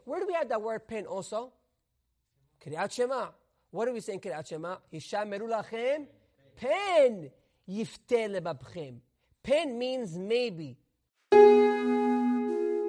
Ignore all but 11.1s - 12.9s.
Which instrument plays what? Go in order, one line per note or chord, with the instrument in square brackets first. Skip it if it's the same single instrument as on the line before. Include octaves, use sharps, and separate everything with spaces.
[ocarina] B3 [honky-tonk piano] G#4
[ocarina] F4